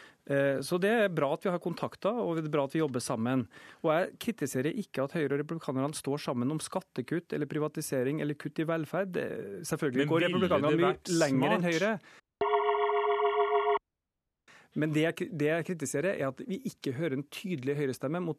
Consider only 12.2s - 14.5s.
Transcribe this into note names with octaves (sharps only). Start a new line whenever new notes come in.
G#4 F5 A#5 B5 C#6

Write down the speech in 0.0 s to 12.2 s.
Eh, Så det er bra at vi har kontakter, og det er bra at vi jobber sammen. Og jeg kritiserer ikke at Høyre og republikanerne står sammen om skattekutt eller privatisering eller kutt i velferd. Selvfølgelig går republikanerne mye lenger enn? Høyre.